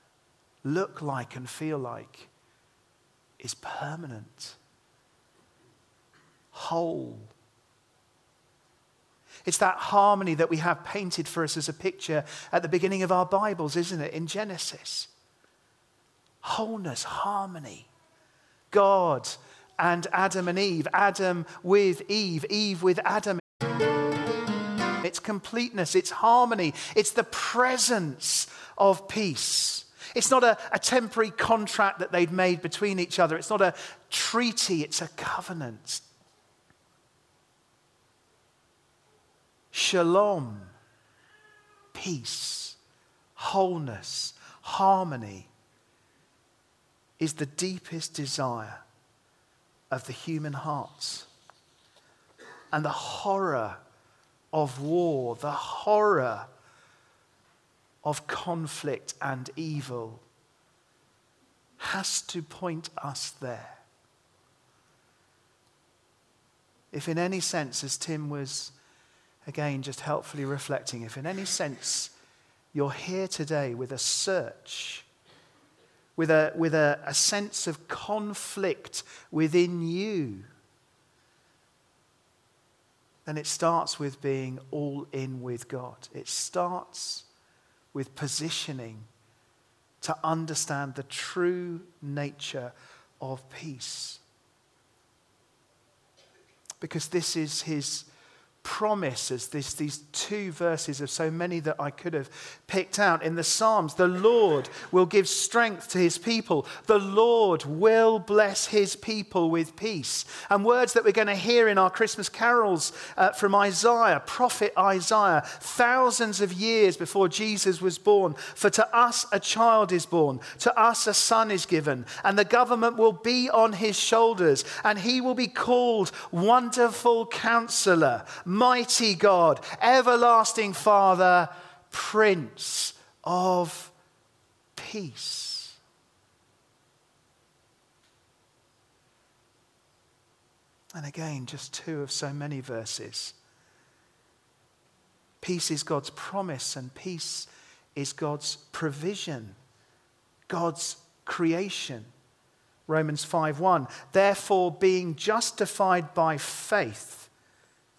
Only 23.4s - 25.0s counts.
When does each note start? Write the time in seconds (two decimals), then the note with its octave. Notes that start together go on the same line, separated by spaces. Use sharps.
23.61 C#3 E3 A#3
23.80 C#3 D4 A4
24.12 D#3 A4
24.27 A#3
24.47 G#3
24.78 G3 B3 F4